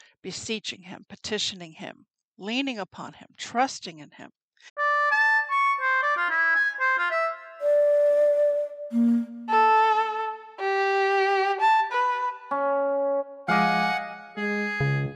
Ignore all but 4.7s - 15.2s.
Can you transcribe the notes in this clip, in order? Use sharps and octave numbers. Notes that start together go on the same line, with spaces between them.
D5
A5
C#6
C5
D5
F4
E4
G#5
C5
F4
E5
D5
A#3
A4
G4
A5
B4
C#4
F3 G#3 D#5 F5 F#5 G#5 D6
G#3 G#4
C#2 C#3